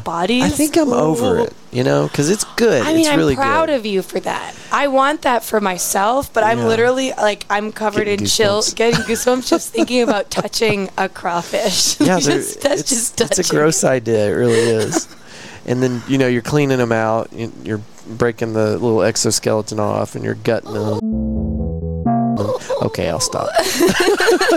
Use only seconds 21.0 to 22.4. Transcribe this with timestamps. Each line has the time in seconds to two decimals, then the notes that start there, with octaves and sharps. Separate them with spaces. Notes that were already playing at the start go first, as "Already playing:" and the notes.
Already playing: A3
21.12 C2
21.36 E2
21.59 E2
21.82 E2
22.05 C3 A#3